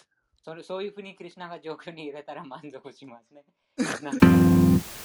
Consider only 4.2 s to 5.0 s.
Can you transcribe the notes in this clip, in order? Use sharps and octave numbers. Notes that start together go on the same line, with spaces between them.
D#1 G2 F3 C4